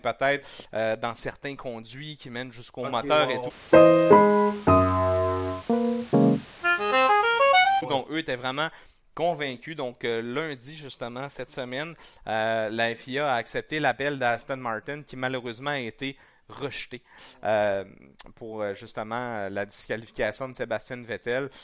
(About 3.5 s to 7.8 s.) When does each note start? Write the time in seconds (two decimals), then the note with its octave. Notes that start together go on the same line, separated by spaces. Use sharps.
3.72 E3 C5 D#5 D#6
4.10 G#3 B5
4.67 F#2 D#6
5.70 A#3 B4
6.13 C#3 E3 G#3 A#3 C#4
6.64 F4
6.79 G#3
6.92 C4
7.09 G#4
7.23 A#4
7.39 C#5
7.53 F#5
7.65 G5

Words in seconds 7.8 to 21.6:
Ouais. Donc eux étaient vraiment convaincu. Donc lundi justement cette semaine, la FIA a accepté l'appel d'Aston Martin qui malheureusement a été rejeté euh, pour euh, justement la disqualification de Sébastien Vettel.